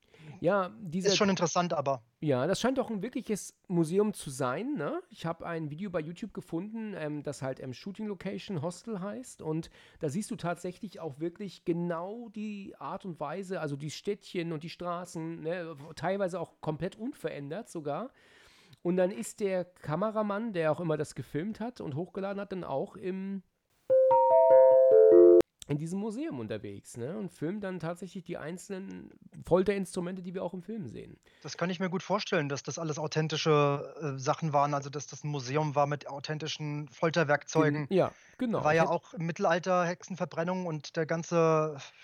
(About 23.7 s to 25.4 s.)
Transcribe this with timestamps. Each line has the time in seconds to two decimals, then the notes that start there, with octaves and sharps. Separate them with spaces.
23.90 C5
24.11 A#5
24.31 E5
24.50 C5
24.71 C5
24.91 A4
25.12 F4